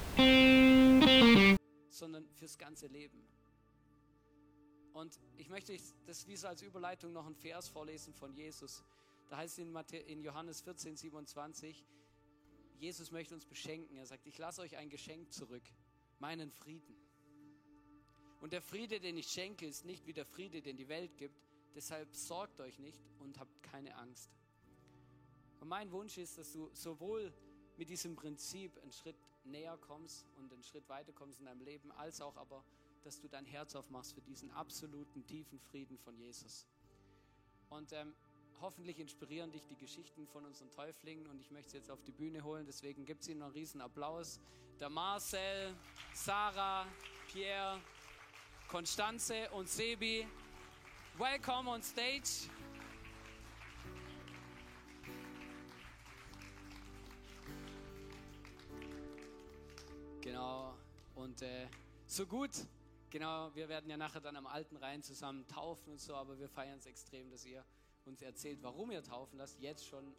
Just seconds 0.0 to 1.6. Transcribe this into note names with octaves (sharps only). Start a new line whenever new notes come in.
C4
D#4
C4
A#3
G3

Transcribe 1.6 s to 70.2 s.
sondern fürs ganze Leben. Und ich möchte das wie so als Überleitung noch einen Vers vorlesen von Jesus. Da heißt es in Johannes 14, 27, Jesus möchte uns beschenken. Er sagt, ich lasse euch ein Geschenk zurück, meinen Frieden. Und der Friede, den ich schenke, ist nicht wie der Friede, den die Welt gibt. Deshalb sorgt euch nicht und habt keine Angst. Und mein Wunsch ist, dass du sowohl mit diesem Prinzip einen Schritt näher kommst und einen Schritt weiter kommst in deinem Leben, als auch aber, dass du dein Herz aufmachst für diesen absoluten tiefen Frieden von Jesus. Und ähm, hoffentlich inspirieren dich die Geschichten von unseren Täuflingen und ich möchte sie jetzt auf die Bühne holen, deswegen gibt es ihnen einen riesen Applaus. Der Marcel, Sarah, Pierre, Konstanze und Sebi, welcome on stage. Und äh, so gut. Genau, wir werden ja nachher dann am alten Rhein zusammen taufen und so, aber wir feiern es extrem, dass ihr uns erzählt, warum ihr taufen lasst, jetzt schon.